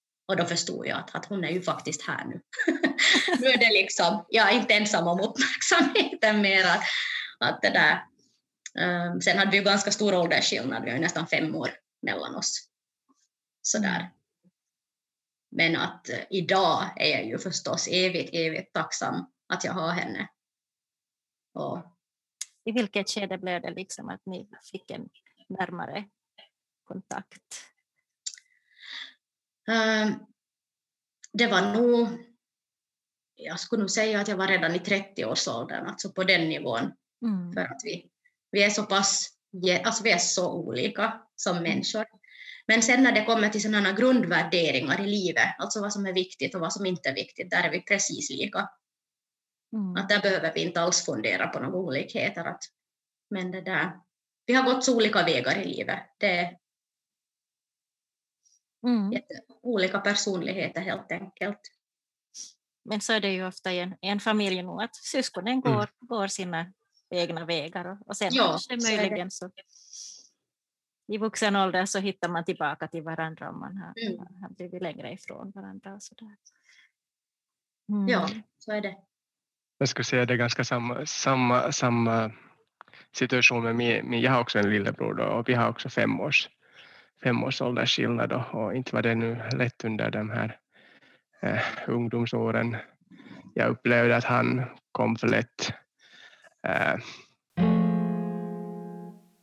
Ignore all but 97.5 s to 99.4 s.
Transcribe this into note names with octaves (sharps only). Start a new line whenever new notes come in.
F3 G#3 A3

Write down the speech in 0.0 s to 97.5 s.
Och då förstod jag att, att hon är ju faktiskt här nu. nu är det liksom, jag är inte ensam om uppmärksamheten mer. Att, att det där. Um, sen hade vi ju ganska stor åldersskillnad, vi har ju nästan fem år mellan oss. Sådär. Men att uh, idag är jag ju förstås evigt, evigt tacksam att jag har henne. Och, I vilket skede blev det liksom att ni fick en närmare kontakt? Um, det var nog, jag skulle nog säga att jag var redan i 30-årsåldern, alltså på den nivån. Mm. För att vi, vi är så pass, alltså vi är så olika som människor. Men sen när det kommer till sådana grundvärderingar i livet, alltså vad som är viktigt och vad som inte är viktigt, där är vi precis lika. Mm. Att där behöver vi inte alls fundera på några olikheter. Att, men det där, vi har gått så olika vägar i livet. Det, Mm. Olika personligheter helt enkelt. Men så är det ju ofta i en, en familj nog att syskonen går, mm. går sina egna vägar och, och sen ja, kanske möjligen så, i vuxen ålder så hittar man tillbaka till varandra om man har, mm. har blivit längre ifrån varandra. Och så där. Mm. Ja, så är det. Jag skulle säga att det är ganska samma, samma, samma situation med min, min, jag har också en lillebror då, och vi har också fem års femårsåldersskillnad och, och inte var det nu lätt under de här eh, ungdomsåren. Jag upplevde att han kom för lätt eh,